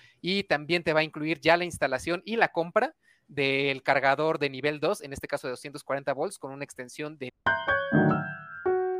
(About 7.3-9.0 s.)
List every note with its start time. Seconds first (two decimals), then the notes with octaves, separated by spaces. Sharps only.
7.46 E5 A#5 C6 F#6 G6
7.67 C#5 C#6 G6 G#6
7.92 A2 D3 D#3 F#3
8.10 E6 F6
8.66 F#4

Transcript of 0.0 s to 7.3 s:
y también te va a incluir ya la instalación y la compra del cargador de nivel 2, en este caso de 240 volts, con una extensión de